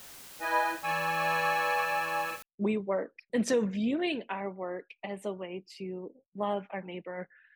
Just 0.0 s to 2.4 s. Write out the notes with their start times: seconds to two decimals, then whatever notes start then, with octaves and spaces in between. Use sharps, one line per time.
0.41 E4 B4 D#5 G#5
0.83 E3 D5 G#5 C#6 E6